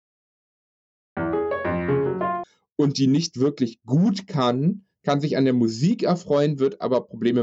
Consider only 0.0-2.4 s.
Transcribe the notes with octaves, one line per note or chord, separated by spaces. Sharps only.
E2
G#4
C#5
F2
C#3
F#3
F4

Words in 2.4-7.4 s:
und die nicht wirklich gut kann, kann sich an der Musik erfreuen, wird aber Probleme